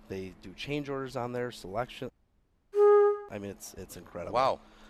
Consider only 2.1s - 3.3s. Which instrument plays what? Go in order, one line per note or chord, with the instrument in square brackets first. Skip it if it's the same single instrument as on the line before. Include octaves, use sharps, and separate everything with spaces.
[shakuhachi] G#4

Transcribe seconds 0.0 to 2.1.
They do change orders on their selection.